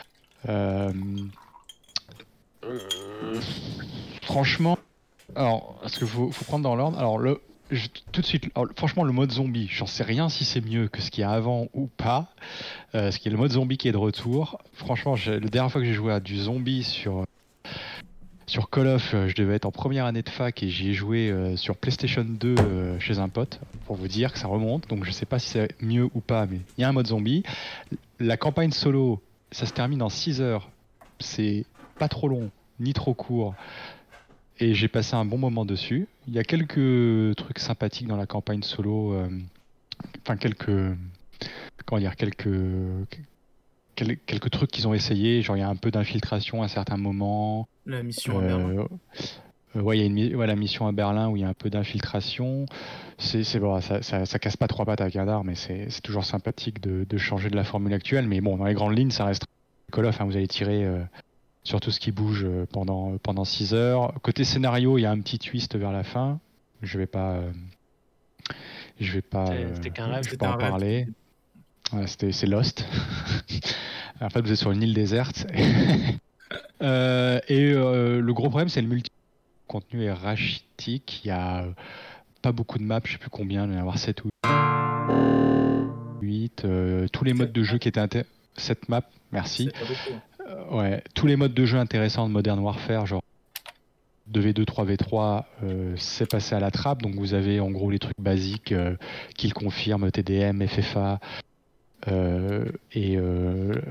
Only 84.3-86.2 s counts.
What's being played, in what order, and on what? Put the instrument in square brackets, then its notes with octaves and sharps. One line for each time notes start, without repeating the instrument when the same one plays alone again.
[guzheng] A#2 D3
[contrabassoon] D#1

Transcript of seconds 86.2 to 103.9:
8. Euh, tous les modes de jeu qui étaient intér- 7 maps, merci. C'est pas beaucoup. Euh, ouais, tous les modes de jeu intéressants de Modern Warfare, genre 2v2, 3v3, euh, c'est passé à la trappe. Donc vous avez en gros les trucs basiques euh, qu'ils confirment, TDM, FFA, euh, et euh,